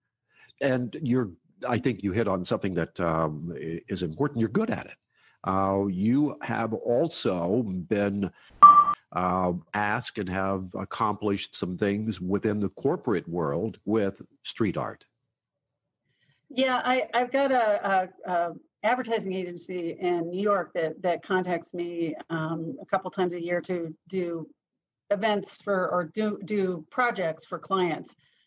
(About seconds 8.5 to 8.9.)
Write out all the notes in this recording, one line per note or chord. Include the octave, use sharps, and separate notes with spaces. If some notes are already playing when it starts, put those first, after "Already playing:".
D6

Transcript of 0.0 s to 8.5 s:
And you're, I think you hit on something that um, is important. You're good at it. Uh, you have also been